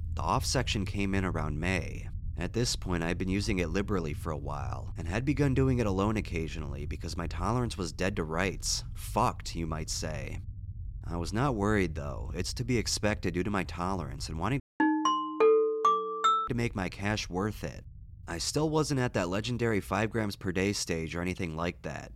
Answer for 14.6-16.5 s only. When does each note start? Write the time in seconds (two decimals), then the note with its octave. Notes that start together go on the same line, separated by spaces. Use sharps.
14.80 D#4
15.05 C6
15.40 A4
15.85 D6
16.24 E6